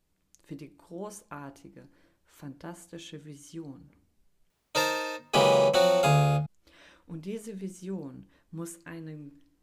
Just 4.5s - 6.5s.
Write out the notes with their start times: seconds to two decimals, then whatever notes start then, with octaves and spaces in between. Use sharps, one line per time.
4.75 D#4 A#4 C5 A5
5.34 C#3 E3 F#3 G#3 A#3 G4
5.74 F3 F#3 C4 F#4
6.03 D2 G#4 F5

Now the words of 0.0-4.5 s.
für die großartige, fantastische Vision.